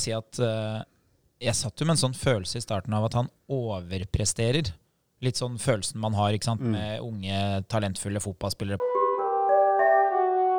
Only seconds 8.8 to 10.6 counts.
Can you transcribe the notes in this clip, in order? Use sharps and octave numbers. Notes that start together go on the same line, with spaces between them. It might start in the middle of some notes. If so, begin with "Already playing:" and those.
Already playing: B4
G4
G4 A#4
D5
E5
F#4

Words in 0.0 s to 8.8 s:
si at eh, jeg satt jo med en sånn følelse i starten av at han overpresterer. Litt sånn følelsen man har Mm. med unge, talentfulle fotballspillere